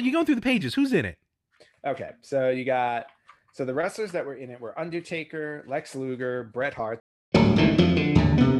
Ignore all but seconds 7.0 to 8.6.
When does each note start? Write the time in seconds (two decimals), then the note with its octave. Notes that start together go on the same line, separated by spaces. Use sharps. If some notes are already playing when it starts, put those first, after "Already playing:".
7.34 D1 G1 D3 F#3
7.56 G#1 D2 D#3 E3
7.78 F2 F3
7.97 D3
8.15 D#2 D3
8.38 C3 B3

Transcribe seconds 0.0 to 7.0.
You're going through the pages. Who's in it? Okay, so you got so the wrestlers that were in it were Undertaker, Lex Luger, Bret Hart.